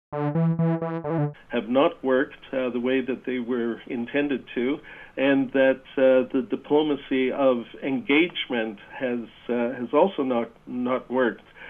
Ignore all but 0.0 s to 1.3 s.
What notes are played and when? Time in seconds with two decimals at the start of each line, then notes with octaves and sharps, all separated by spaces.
0.13 D3
0.35 E3
0.59 E3
0.81 E3
1.04 D3
1.10 E3
1.18 D3